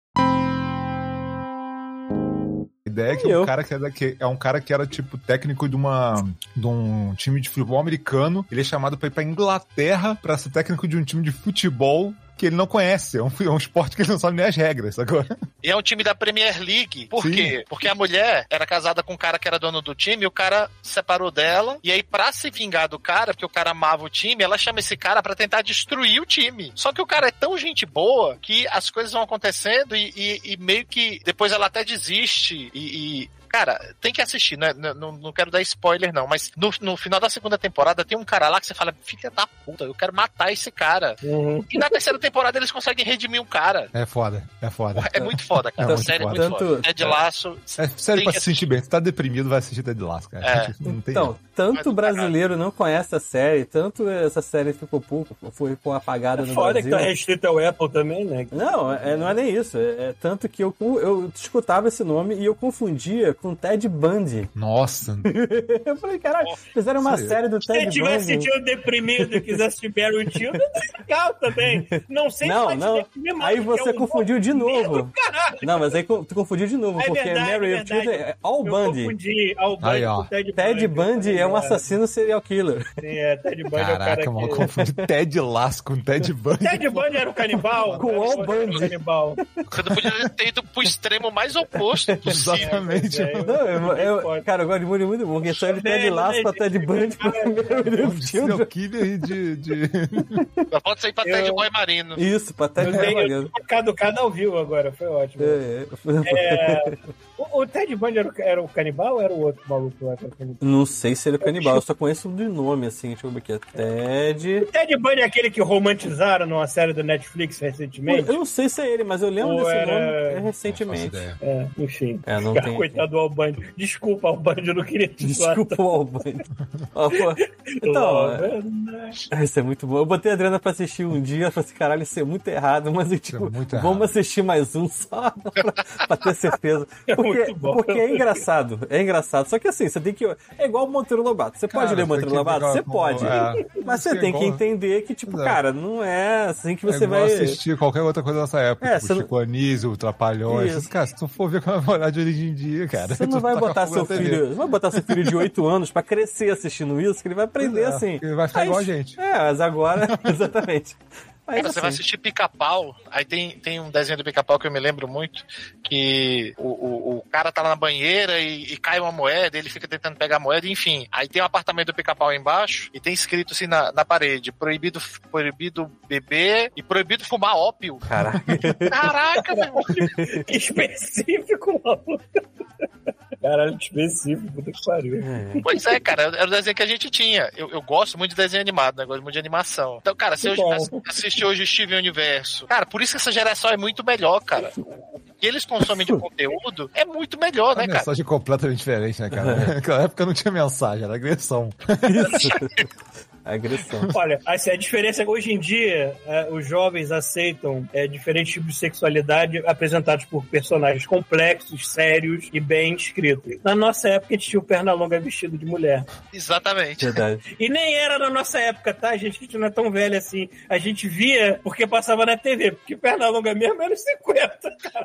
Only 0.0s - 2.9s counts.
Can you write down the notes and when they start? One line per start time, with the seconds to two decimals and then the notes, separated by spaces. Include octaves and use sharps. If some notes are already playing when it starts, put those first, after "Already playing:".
0.16 F1 C4 B5
2.10 D#2 G#2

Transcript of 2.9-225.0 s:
ideia é que é um cara que era, que é um cara que era tipo técnico de uma de um time de futebol americano. Ele é chamado pra ir pra Inglaterra pra ser técnico de um time de futebol que ele não conhece. É um, é um esporte que ele não sabe nem as regras, agora. E é um time da Premier League. Por Sim. quê? Porque a mulher era casada com um cara que era dono do time, e o cara separou dela. E aí, pra se vingar do cara, porque o cara amava o time, ela chama esse cara pra tentar destruir o time. Só que o cara é tão gente boa que as coisas vão acontecendo e, e- e meio que depois ela até desiste e. e- Cara, tem que assistir, né? Não, não, quero dar spoiler, não, mas no, no final da segunda temporada tem um cara lá que você fala, filha da puta, eu quero matar esse cara. Uhum. E na terceira temporada eles conseguem redimir um cara. É foda, é foda. É muito foda, cara. É a muito série é foda. muito Tanto- foda. Ted Laço. É sério pra se sentir bem. Se tá deprimido, vai assistir Ted Lasso, cara. É. Não tem Então, jeito. Tanto brasileiro não conhece a série, tanto essa série ficou pouco, foi apagada no Foda que Brasil. tá restrito ao Apple também, né? Não, é, não é nem isso. É, é tanto que eu, eu escutava esse nome e eu confundia com Ted Bundy. Nossa, Eu falei, caralho, fizeram uma Sim. série do Se ele Ted tivesse Bundy. sentido deprimido e quisesse assistir Barry é legal também. Não sei Não, te não. deprimir mais, Aí porque você é um confundiu de novo. Não, mas aí tu confundiu de novo, É porque verdade, Mary é verdade. é All Eu Bundy. confundi Al Bundy Aí, ó. Ted Bundy. Ted Bundy é um assassino serial killer. Sim, é, Ted Bundy é o caraca, cara mano, que... confundi Ted Lasso com Ted Bundy. Ted Bundy era o canibal? Com Ted Bundy. era o canibal. Você não podia ter ido pro extremo mais oposto possível. Exatamente. É, eu- Não, eu, eu- Pode. cara, eu gosto de muito, muito bom. Porque só ele Ted Lasso pra Ted? Bundy Um serial Children. killer de, de... Pode sair pra Eu- Ted Boy Marino. Isso, pra Ted Eu eu tô caducado ao vivo agora, foi ótimo. É, é. É, o, o Ted Bundy era o, era o canibal ou era o outro maluco lá que era o canibal? Não sei se ele é canibal, eu só conheço de nome, assim, deixa eu ver aqui. é Ted. Ted Bundy é aquele que romantizaram numa série do Netflix recentemente? Eu não sei se é ele, mas eu lembro Ou desse era- nome é, recentemente. É, enfim. É, não Cara, tem- Coitado do Albandi. Desculpa, Albandi, eu não queria te Desculpa o Albani. Ó, pô, Então, é, né? isso é muito bom. Eu botei a Adriana pra assistir um dia, ela falou assim, caralho, isso é muito errado, mas eu, tipo, muito vamos errado. assistir mais um só pra, pra ter certeza. É Porque, porque é engraçado, é engraçado. Só que assim, você tem que. É igual o Monteiro Lobato. Você pode Cara, ler o tem Monteiro Lobato? Você com- pode. é. Mas você é tem que entender que, tipo, Exato. cara, não é assim que É você igual vai. assistir qualquer outra coisa dessa época. É, tipo, não- Chico Anísio, Trapalhões. Isso. Cara, se tu for ver como é morar de hoje em dia, cara. Você não vai tá com a botar seu filho, não vai botar seu filho de 8 anos pra crescer assistindo isso, que ele vai aprender É, assim. ele vai ficar igual a gente. É, mas agora, exatamente. Mas, você vai assim, assistir Pica-Pau, aí tem, tem um desenho do Pica-Pau que eu me lembro muito, que o, o, o cara tá lá na banheira e, e cai uma moeda, ele fica tentando pegar a moeda, enfim. Aí tem o apartamento do Pica-Pau embaixo e tem escrito assim na, na parede, proibido, proibido beber e proibido fumar ópio. Caraca. Caraca, meu. Que específico, maluco. Caralho, específico, puta que pariu. Pois é, cara, era o desenho que a gente tinha. Eu, eu gosto muito de desenho animado, né? Gosto muito de animação. Então, cara, você Que hoje bom. ass- hoje Steven Universo. Cara, por isso que essa geração é muito melhor, cara. O, o que eles consomem de conteúdo é muito melhor, né, Uma cara? mensagem completamente diferente, né, cara? Naquela época não tinha mensagem, era agressão. Isso. Agressão. Olha, assim, a diferença é que hoje em dia é, os jovens aceitam é, diferentes tipos de sexualidade apresentados por personagens complexos, sérios e bem escritos. Na nossa época, a gente tinha o Pernalonga vestido de mulher. Exatamente. Verdade. E nem era na nossa época, tá, gente? A gente não é tão velho assim. A gente via porque passava na TV, porque Pernalonga mesmo era nos 50.